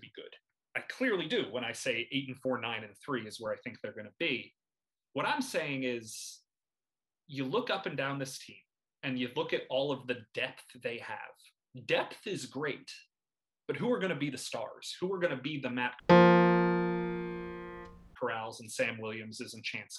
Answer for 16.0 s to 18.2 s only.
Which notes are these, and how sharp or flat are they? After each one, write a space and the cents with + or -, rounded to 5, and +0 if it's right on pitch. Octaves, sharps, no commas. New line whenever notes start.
F3 +0 A#3 +0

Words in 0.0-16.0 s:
be good. I clearly do when I say eight and four, nine and three is where I think they're going to be. What I'm saying is you look up and down this team and you look at all of the depth they have. Depth is great, but who are going to be the stars? Who are going to be the Matt